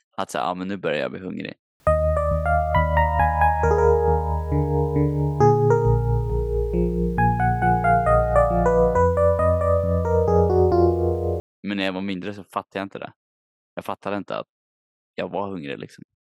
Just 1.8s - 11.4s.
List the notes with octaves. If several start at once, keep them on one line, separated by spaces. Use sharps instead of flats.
D#2 D#5
D5
D#2
F5
D#2 B5
A#5
D#2 G#5
G#5
D#2 A#4
G#4
A#4
D#2
D3
D3
A#2 G#4
A#4
A#1
A#1
F3
A#2 G#5
F#5
F3 F#5
F5
A#1 D#5
D5
F3
B4
F2 B4
D5
F2 D#5
D5
F2
A#4
F2 G#4
F#4
F2 F4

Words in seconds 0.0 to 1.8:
Att säga, ah, men nu börjar jag bli hungrig.